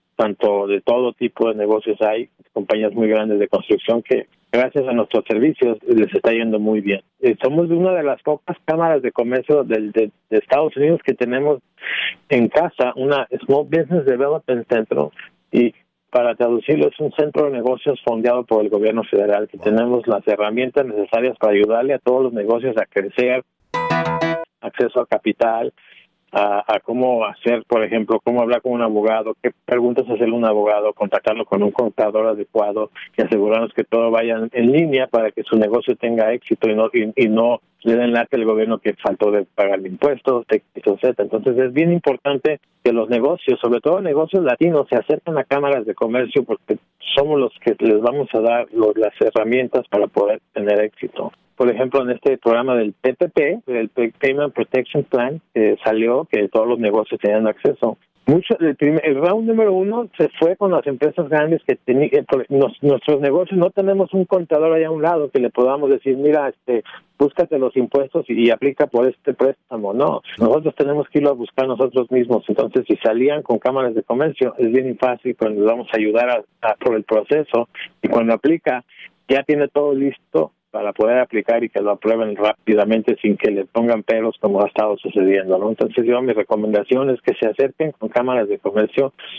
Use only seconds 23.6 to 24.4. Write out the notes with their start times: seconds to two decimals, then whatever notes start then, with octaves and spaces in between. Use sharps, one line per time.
23.74 E2 B4
23.90 E3 B3 E4
24.05 E2
24.21 E3 B3 E4